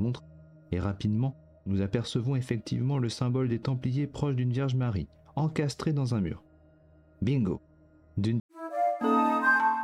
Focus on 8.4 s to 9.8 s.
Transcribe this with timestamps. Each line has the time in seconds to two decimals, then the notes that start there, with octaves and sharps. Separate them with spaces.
8.52 E4
8.71 D5 F5
9.01 A#3 C#4 D#4 A4 A5 D#6
9.42 G#5 C6 G6
9.60 A5 C#6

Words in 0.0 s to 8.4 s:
montre et rapidement, nous apercevons effectivement le symbole des Templiers proche d'une Vierge Marie, encastrée dans un mur. Bingo D'une